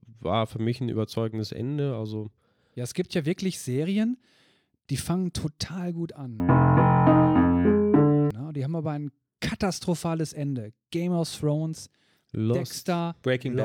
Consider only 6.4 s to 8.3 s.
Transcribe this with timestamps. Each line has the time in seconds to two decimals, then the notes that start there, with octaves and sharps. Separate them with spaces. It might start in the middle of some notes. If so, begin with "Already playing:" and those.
Already playing: F2
6.49 F1
6.77 F1
7.07 D#4
7.35 F2
7.65 G#3
7.94 D3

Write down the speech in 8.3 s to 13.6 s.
Ne? Die haben aber ein katastrophales Ende. Game of Thrones, Lost. Dexter, Breaking Bad.